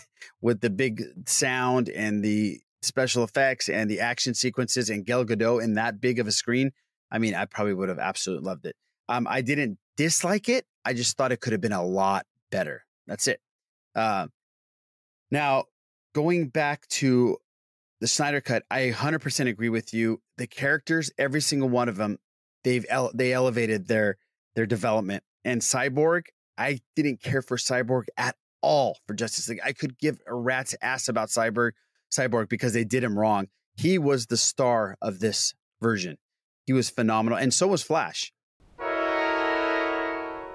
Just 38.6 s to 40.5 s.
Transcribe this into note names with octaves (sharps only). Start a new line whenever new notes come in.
E4 F#4 A4 A#4 C#5 D#5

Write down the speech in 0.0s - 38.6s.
With the big sound and the special effects and the action sequences and Gal Gadot in that big of a screen, I mean, I probably would have absolutely loved it. Um, I didn't dislike it. I just thought it could have been a lot better. That's it. Uh, now, going back to the Snyder Cut, I 100% agree with you. The characters, every single one of them, they've ele- they elevated their their development. And Cyborg, I didn't care for Cyborg at all for Justice League. I could give a rat's ass about Cyborg, Cyborg because they did him wrong. He was the star of this version. He was phenomenal, and so was Flash.